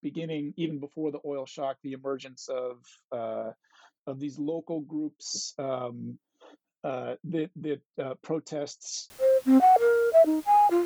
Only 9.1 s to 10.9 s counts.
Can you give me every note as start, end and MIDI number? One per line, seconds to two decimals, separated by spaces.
9.20 9.37 72
9.46 9.60 60
9.61 9.76 78
9.80 10.10 70
10.13 10.25 76
10.26 10.39 63
10.46 10.70 80
10.71 10.79 65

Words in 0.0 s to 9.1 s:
beginning even before the oil shock, the emergence of uh, of these local groups um, uh, that that uh, protests